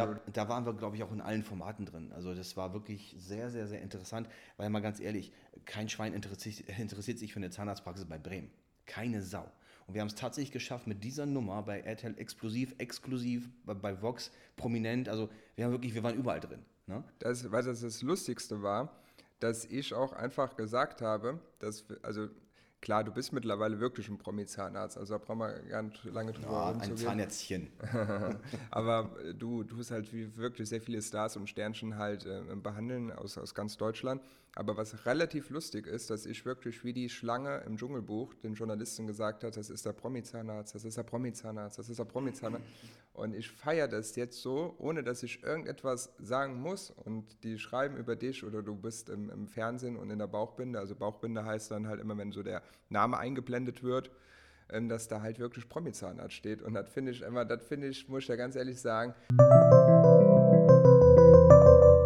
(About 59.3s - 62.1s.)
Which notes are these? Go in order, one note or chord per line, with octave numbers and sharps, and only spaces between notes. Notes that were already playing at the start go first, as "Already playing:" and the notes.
Already playing: B2
C3 D5
E3 E5
D5
C3 C5
E3
C3 B4
G3
C3
E3
C3 C5
C3 B4
E2 B4
E3 B4
E2 C5
C3 D5
D5
E2 C5
D5